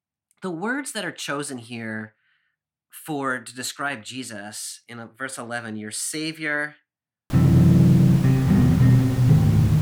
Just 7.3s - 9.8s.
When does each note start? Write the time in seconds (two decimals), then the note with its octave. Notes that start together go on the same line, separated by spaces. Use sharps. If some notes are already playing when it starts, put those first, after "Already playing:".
7.33 F#1 F#2 C3 E3
8.24 C3
8.47 G1 E2 B2 G3
8.80 B2 C4
9.28 D#1 G#1 D2 D#3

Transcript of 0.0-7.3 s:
The words that are chosen here for to describe Jesus in uh, verse 11, your savior